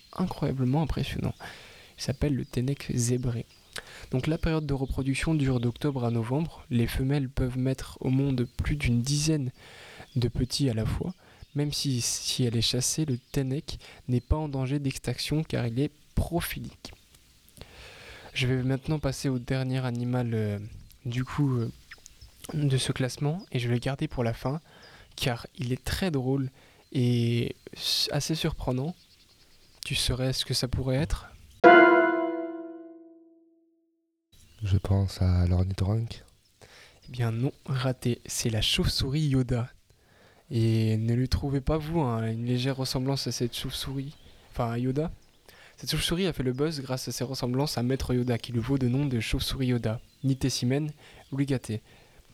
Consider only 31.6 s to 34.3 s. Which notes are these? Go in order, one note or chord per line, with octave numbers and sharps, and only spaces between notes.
E4 F4 B4 F5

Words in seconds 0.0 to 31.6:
incroyablement impressionnant. Il s'appelle le Tenec zébré. Donc la période de reproduction dure d'octobre à novembre. Les femelles peuvent mettre au monde plus d'une dizaine de petits à la fois. Même si, si elle est chassée, le Tenec n'est pas en danger d'extinction car il est prophilique. Je vais maintenant passer au dernier animal euh, du coup euh, de ce classement et je vais le garder pour la fin car il est très drôle et assez surprenant. Tu saurais ce que ça pourrait être?